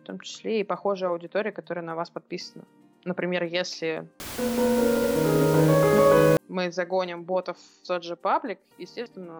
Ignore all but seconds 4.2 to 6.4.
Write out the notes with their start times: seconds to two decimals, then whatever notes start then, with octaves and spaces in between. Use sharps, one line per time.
4.38 A#3 B4
4.57 A#3 B4
4.77 C#4 A#4
4.96 C#4 B4
5.11 A#4
5.15 D#3
5.25 G#4
5.34 C#4
5.40 A#4
5.54 D#3 B4
5.68 C#5
5.73 D#3
5.83 G#4
5.93 G#3
5.98 C#5
6.11 D#3 B4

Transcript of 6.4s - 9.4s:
мы загоним ботов в тот же паблик, естественно,